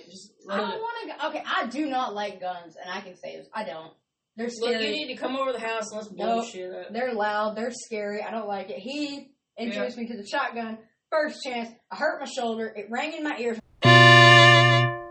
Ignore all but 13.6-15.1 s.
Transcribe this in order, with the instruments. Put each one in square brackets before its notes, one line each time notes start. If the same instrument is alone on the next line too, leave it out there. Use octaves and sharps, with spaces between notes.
[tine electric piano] B2 [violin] F4 D5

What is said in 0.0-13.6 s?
Just I don't want to. Okay, I do not like guns, and I can say this. I don't. They're Look, you need to come over the house and let's blow Nope. shit up. They're loud. They're scary. I don't like it. He introduced me to the shotgun. First chance, I hurt my shoulder. It rang in my ears.